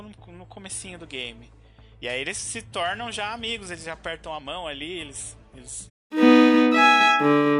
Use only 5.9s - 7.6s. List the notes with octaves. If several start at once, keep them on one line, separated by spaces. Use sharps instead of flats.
B3 D#4
E5 G#5
D3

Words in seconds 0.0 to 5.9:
no, no comecinho do game. E aí eles se tornam já amigos, eles já apertam a mão ali, eles, eles-